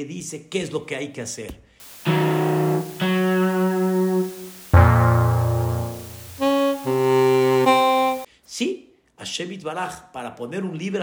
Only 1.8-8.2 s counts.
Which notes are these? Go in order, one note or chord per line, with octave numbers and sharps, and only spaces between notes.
D#3 F#3
F#3
F2 A#2
C#4
C3
C4